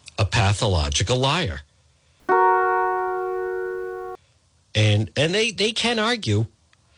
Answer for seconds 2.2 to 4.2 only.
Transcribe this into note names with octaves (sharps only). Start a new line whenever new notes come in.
F#4 A#4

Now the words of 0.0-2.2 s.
a pathological liar.